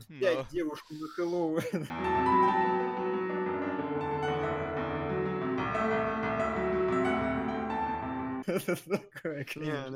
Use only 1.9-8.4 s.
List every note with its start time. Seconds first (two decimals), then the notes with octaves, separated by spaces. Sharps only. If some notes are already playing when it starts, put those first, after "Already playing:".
Already playing: E2
1.99 F#3
2.04 A5
2.15 C3
2.26 B5
2.32 F#3
2.43 G5
2.48 F#3 A5
2.64 B3
2.80 B3
2.97 F#3
3.14 F#3
3.29 D4
3.46 F#2
3.62 D4
3.78 D3
3.95 E2
4.01 A5
4.11 D3
4.23 F#5
4.28 E2
4.43 F#1 E5
4.60 D3
4.77 E2
4.93 D3
5.09 F#3
5.25 F#3
5.41 C3
5.58 C2
5.74 A3 E5
5.91 C2
6.07 A3
6.23 C2
6.39 D2 E5
6.56 F#3
6.73 F#3
6.88 C3 E5
7.05 D2 F#5
7.21 C3
7.37 D2
7.48 G5
7.54 D2
7.70 E2 A5
7.86 E2
8.02 C3
8.19 C3